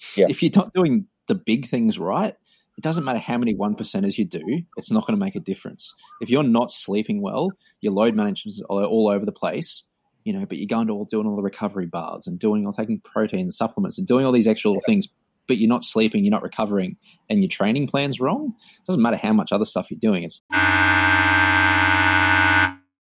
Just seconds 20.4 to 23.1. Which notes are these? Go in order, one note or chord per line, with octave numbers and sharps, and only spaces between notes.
F#2 D4 D#4 F#6 G6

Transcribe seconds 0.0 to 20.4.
Yeah. If you're not doing the big things right, it doesn't matter how many one percenters you do, it's not going to make a difference. If you're not sleeping well, your load management is all over the place, you know, but you're going to all doing all the recovery bars and doing all taking protein supplements and doing all these extra little things, but you're not sleeping, you're not recovering, and your training plan's wrong, it doesn't matter how much other stuff you're doing, it's